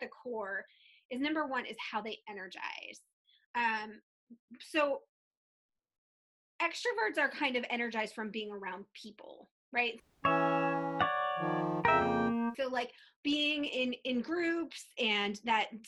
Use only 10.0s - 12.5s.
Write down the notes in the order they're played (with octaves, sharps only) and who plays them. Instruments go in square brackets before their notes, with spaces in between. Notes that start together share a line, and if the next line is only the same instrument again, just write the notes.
[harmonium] E3 C#4 [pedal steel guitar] C#5 E5
[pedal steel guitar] C#5 D5 F#5
[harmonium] D#3 F3
[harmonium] F2 C#3 G5 [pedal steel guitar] A#4 E5
[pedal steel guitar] A#3 G6